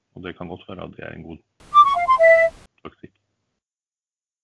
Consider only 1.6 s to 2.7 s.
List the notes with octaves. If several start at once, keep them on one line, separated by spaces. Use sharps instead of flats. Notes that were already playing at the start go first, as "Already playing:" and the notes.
D6
C#6
F5
C6
E5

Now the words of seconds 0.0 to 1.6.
Og det kan godt være at det er en god